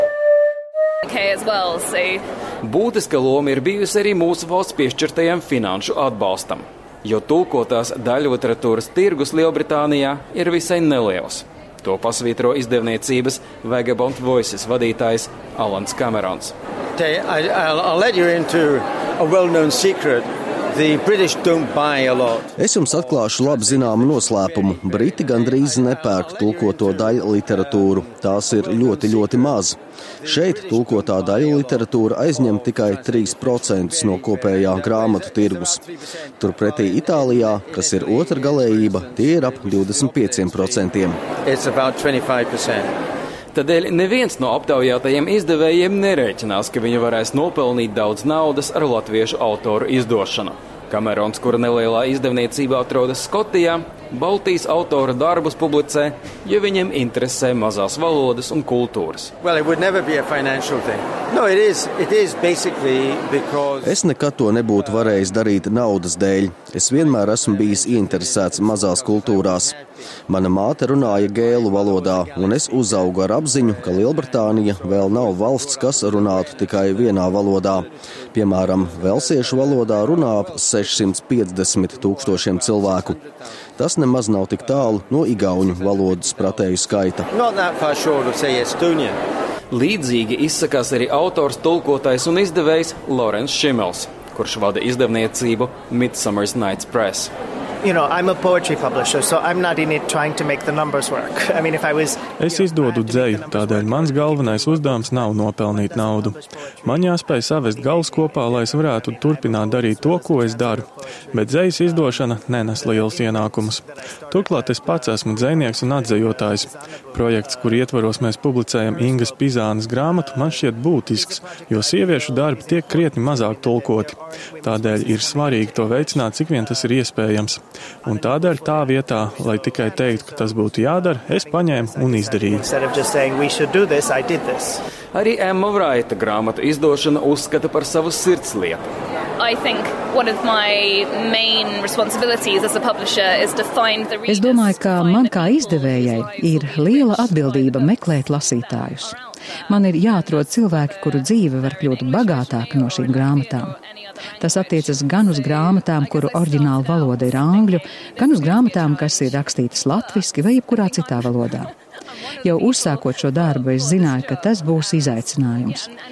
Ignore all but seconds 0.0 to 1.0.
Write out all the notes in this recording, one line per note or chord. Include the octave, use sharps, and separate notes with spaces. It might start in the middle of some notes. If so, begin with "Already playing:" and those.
Already playing: D5
D#5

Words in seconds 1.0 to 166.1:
Well, so... Būtiska loma ir bijusi arī mūsu valsts piešķirtajam finanšu atbalstam, jo tulkotās daļu literatūras tirgus Lielbritānijā ir visai neliels. To pasvītro izdevniecības Vagabond Voices vadītājs Alans Kamerons. I'll, I'll Es jums atklāšu labi zināmu noslēpumu. Briti gandrīz nepērk tulkoto daļu literatūru. Tās ir ļoti, ļoti maz. Šeit tulkotā daļa literatūra aizņem tikai 3% no kopējā grāmatu tirgus. Turpretī Itālijā, kas ir otra galējība, tie ir ap 25%. Tādēļ neviens no aptaujātajiem izdevējiem nerēķinās, ka viņi varēs nopelnīt daudz naudas ar latviešu autoru izdošanu. Kamerons, kura nelielā izdevniecībā atrodas Skotijā, Baltijas autora darbus publicē, ja viņiem interesē mazās valodas un kultūras. Well, no, it is, it is because... Es nekad to nebūtu varējis darīt naudas dēļ. Es vienmēr esmu bijis ieinteresēts mazās kultūrās. Mana māte runāja gēlu valodā, un es uzaugu ar apziņu, ka Lielbritānija vēl nav valsts, kas runātu tikai vienā valodā. Piemēram, velsiešu valodā runā ap 650 tūkstošiem cilvēku. Tas nemaz nav tik tālu no igauņu valodas pratēju skaita. Līdzīgi izsakās arī autors, tulkotājs un izdevējs Lorenz Šimels, kurš vada izdevniecību Midsummer's Nights Press you know, I'm a poetry publisher, so I'm not in it trying to make the numbers work. I mean, if I was. Es izdodu dzēju, tādēļ mans galvenais uzdevums nav nopelnīt naudu. Man jāspēj savest galus kopā, lai es varētu turpināt darīt to, ko es daru. Bet dzējas izdošana nenes liels ienākumus. Turklāt es pats esmu dzēnieks un atzējotājs. Projekts, kur ietvaros mēs publicējam Ingas Pizānas grāmatu, man šķiet būtisks, jo sieviešu darbi tiek krietni mazāk tulkoti. Tādēļ ir svarīgi to veicināt, cik vien tas ir iespējams. Un tādēļ tā vietā, lai tikai teiktu, ka tas būtu jādara, es paņēmu un izdarīju. Arī Emma Vraita grāmatu izdošana uzskata par savu sirdslietu. Es domāju, ka man kā izdevējai ir liela atbildība meklēt lasītājus. Man ir jāatrod cilvēki, kuru dzīve var kļūt bagātāka no šīm grāmatām. Tas attiecas gan uz grāmatām, kuru oriģināla valoda ir angļu, gan uz grāmatām, kas ir rakstītas latviski vai jebkurā citā valodā. Jau uzsākot šo darbu, es zināju, ka tas būs izaicinājums.